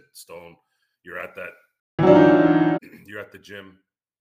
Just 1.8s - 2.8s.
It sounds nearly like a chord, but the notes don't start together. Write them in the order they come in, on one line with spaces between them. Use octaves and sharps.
E3 F#3 D4 F4 D#4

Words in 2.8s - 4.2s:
you're at the gym,